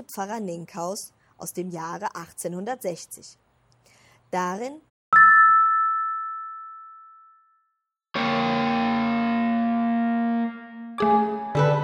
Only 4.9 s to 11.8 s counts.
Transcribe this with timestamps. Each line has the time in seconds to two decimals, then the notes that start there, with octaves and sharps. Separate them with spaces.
5.13 E6 A6
8.16 A#3 C#5
10.98 C#3 A3 G#4 G#5 D6
11.55 D3 G3 A4 B4